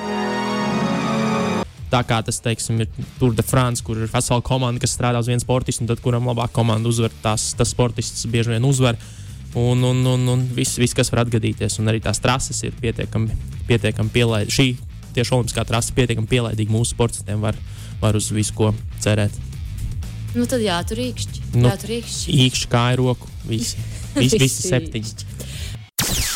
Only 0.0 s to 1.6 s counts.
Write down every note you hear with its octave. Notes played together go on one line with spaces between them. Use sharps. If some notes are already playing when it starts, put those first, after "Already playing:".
Already playing: E2 B2 G#3 B3 A#5
C#6
F2 C#3 F#3 A3 D#6
D6
G#2 D#3 F#3 D#6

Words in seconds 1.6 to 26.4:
tā kā tas teiksim, ir Tour de France, kur ir vesela komanda, kas strādā uz vienu sportistu, un tad kuram labāk komanda uzvar, tās, tas sportists bieži vien uzvar. Un, un, un, un viss, viss, kas var atgadīties, un arī tās trases ir pietiekami, pietiekami pielaidīgas. Šī tieši olimpiskā trase ir pietiekami pielaidīga mūsu sportistiem, var, var uz visu ko cerēt. Nu tad jā, tur īkšķi. Nu, Jā, tur īkšķi. Īkšķi kā ir roku, visi, visi, visi septiņi.